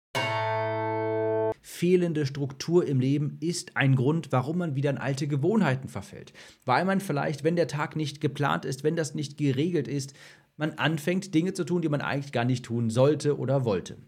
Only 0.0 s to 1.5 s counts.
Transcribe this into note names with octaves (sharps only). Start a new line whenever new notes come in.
A2 A3 A#5